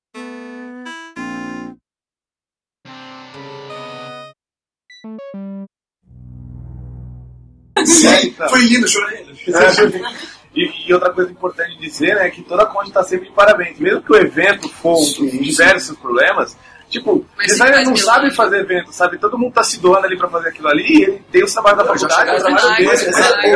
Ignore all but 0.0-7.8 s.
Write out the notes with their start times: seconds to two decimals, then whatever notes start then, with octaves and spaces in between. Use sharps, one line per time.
0.15 A3 B3
0.86 E4
1.16 A#1 C4 F4
2.86 C3 C4 D4
3.34 G2 C#3 A4 B5
3.70 B3 D#5
4.90 B6
5.04 A3
5.19 C#5
5.34 G3
6.04 B1 E2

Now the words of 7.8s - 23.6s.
Sim, foi lindo, chorei. E, e outra coisa importante de dizer né, é que toda conta está sempre de parabéns. Mesmo que o evento for um diversos problemas, tipo, Mas designer sim, não sabe fazer evento, sabe? Todo mundo tá se doando ali pra fazer aquilo ali e ele tem o trabalho da faculdade, o trabalho dele.